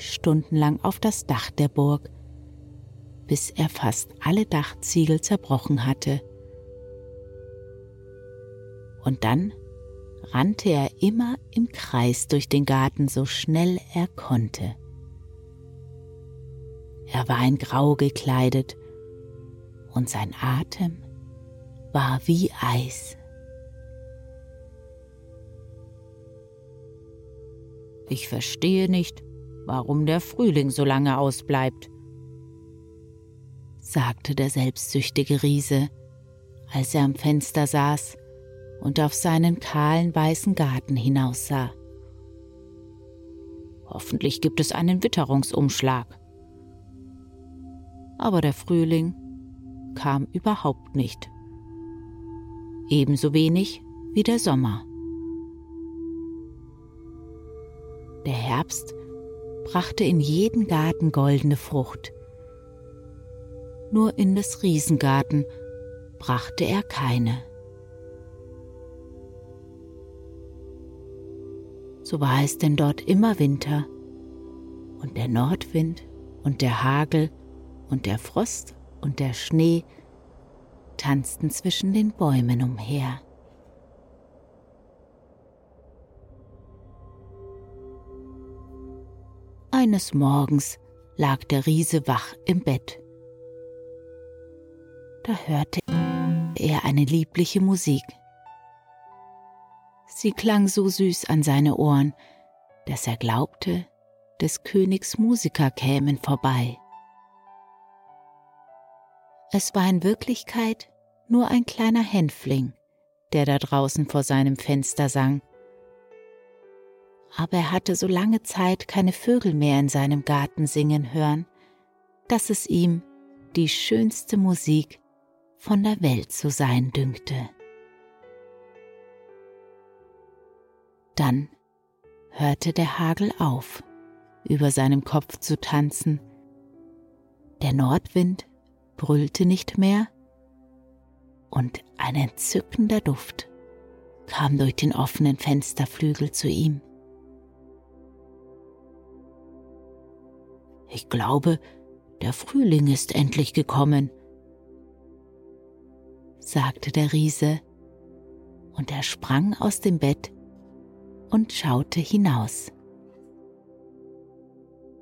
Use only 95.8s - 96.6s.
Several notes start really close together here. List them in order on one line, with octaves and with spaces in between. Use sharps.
C4 E3 B3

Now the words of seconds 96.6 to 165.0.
er eine liebliche Musik. Sie klang so süß an seine Ohren, dass er glaubte, des Königs Musiker kämen vorbei. Es war in Wirklichkeit nur ein kleiner Hänfling, der da draußen vor seinem Fenster sang aber er hatte so lange Zeit keine Vögel mehr in seinem Garten singen hören, dass es ihm die schönste Musik von der Welt zu sein dünkte. Dann hörte der Hagel auf, über seinem Kopf zu tanzen. Der Nordwind brüllte nicht mehr und ein entzückender Duft kam durch den offenen Fensterflügel zu ihm. Ich glaube, der Frühling ist endlich gekommen, sagte der Riese, und er sprang aus dem Bett und schaute hinaus.